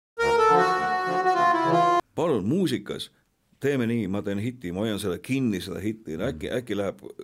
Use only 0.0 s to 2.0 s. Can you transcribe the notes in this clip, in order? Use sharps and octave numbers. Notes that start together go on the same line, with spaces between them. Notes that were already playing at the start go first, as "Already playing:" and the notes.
D2 A#4
A4
D3 F3
F#4
D2
D3 F3
F#4
D2 F4
E4
C#3 E3
F4